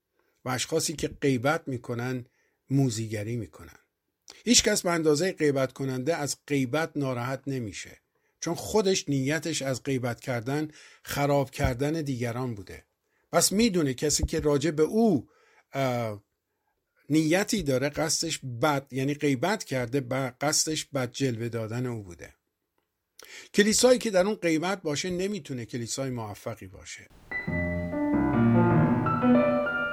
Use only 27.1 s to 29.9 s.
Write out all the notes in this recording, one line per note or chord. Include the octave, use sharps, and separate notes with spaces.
B6
F2
D4
C2
A#2
F3
G#1
B2
E6
B3
D5
F6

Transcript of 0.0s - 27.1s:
و اشخاصی که غیبت می‌کنن موزیگری می‌کنن. هیچ کس به اندازه غیبت کننده از غیبت ناراحت نمیشه چون خودش نیتش از غیبت کردن خراب کردن دیگران بوده. پس می‌دونه کسی که راجع به او نیتی داره قصدش بد یعنی غیبت کرده و قصدش بد جلوه دادن او بوده. کلیسایی که در اون غیبت باشه نمی‌تونه کلیسای موفقی باشه.